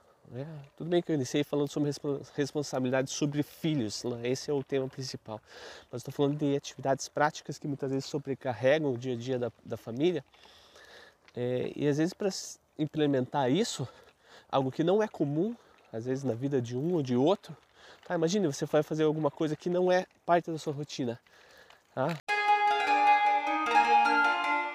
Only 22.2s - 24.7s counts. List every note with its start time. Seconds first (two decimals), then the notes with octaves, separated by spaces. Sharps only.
22.28 G#4 G#5
22.48 G#4
22.67 G#4 F5
22.80 G5
22.87 D4 G#5
23.07 G#4
23.26 D4
23.47 D#4
23.66 A#3 A#5
23.75 G#5
23.85 A#3
24.05 D4 F6
24.24 F4
24.44 D4